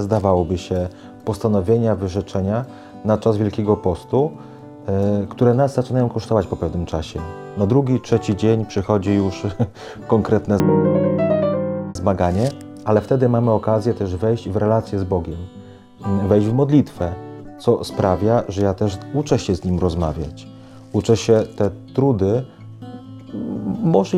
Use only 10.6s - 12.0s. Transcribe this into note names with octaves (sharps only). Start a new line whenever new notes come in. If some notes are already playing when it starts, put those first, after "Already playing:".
Already playing: G2 D#3 F#3
A#4
C5
C#5
C5
E5
D#5
D5
C5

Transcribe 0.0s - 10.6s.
zdawałoby się, postanowienia, wyrzeczenia na czas Wielkiego Postu, e, które nas zaczynają kosztować po pewnym czasie. Na drugi, trzeci dzień przychodzi już konkretne